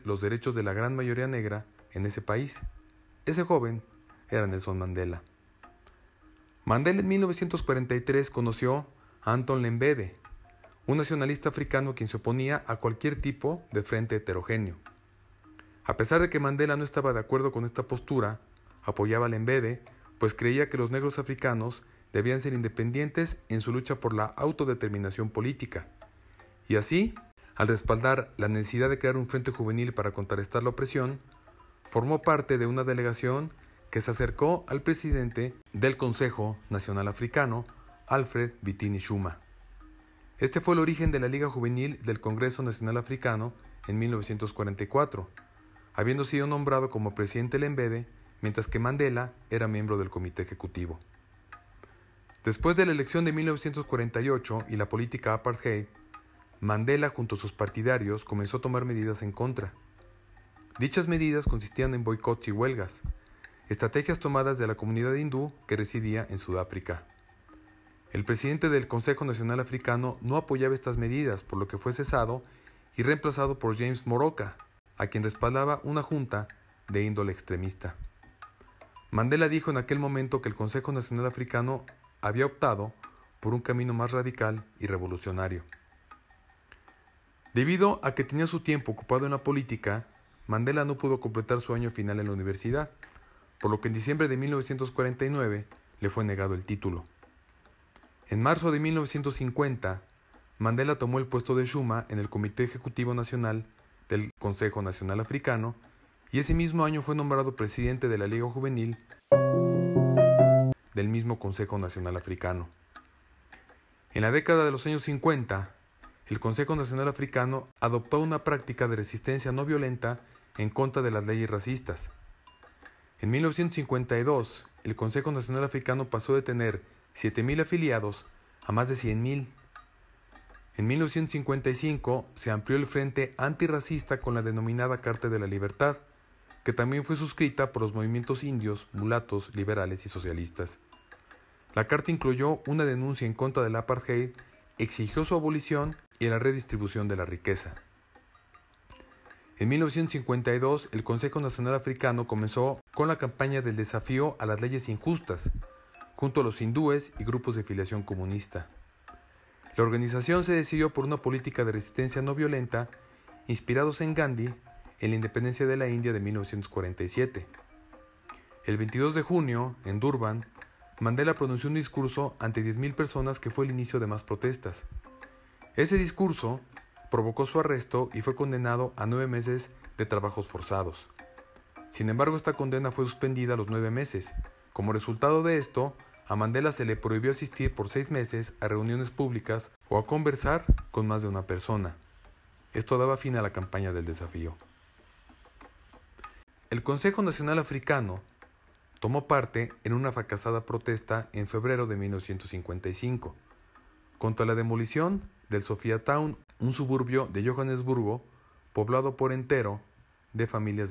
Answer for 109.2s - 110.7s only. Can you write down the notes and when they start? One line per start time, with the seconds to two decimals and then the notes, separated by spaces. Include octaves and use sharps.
109.32 C3 C#5
109.53 F3
109.74 F3
109.95 C3
110.17 C3 D#5
110.39 C3 E5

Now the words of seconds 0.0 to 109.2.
los derechos de la gran mayoría negra en ese país. Ese joven era Nelson Mandela. Mandela en 1943 conoció a Anton Lembede, un nacionalista africano quien se oponía a cualquier tipo de frente heterogéneo. A pesar de que Mandela no estaba de acuerdo con esta postura, apoyaba a Lembede, pues creía que los negros africanos debían ser independientes en su lucha por la autodeterminación política. Y así, al respaldar la necesidad de crear un frente juvenil para contrarrestar la opresión, formó parte de una delegación se acercó al presidente del Consejo Nacional Africano, Alfred Bitini Xuma. Este fue el origen de la Liga Juvenil del Congreso Nacional Africano en 1944, habiendo sido nombrado como presidente Lembede, mientras que Mandela era miembro del comité ejecutivo. Después de la elección de 1948 y la política apartheid, Mandela junto a sus partidarios comenzó a tomar medidas en contra. Dichas medidas consistían en boicots y huelgas, estrategias tomadas de la comunidad hindú que residía en Sudáfrica. El presidente del Consejo Nacional Africano no apoyaba estas medidas, por lo que fue cesado y reemplazado por James Moroka, a quien respaldaba una junta de índole extremista. Mandela dijo en aquel momento que el Consejo Nacional Africano había optado por un camino más radical y revolucionario. Debido a que tenía su tiempo ocupado en la política, Mandela no pudo completar su año final en la universidad, por lo que en diciembre de 1949 le fue negado el título. En marzo de 1950, Mandela tomó el puesto de Shuma en el Comité Ejecutivo Nacional del Consejo Nacional Africano y ese mismo año fue nombrado presidente de la Liga Juvenil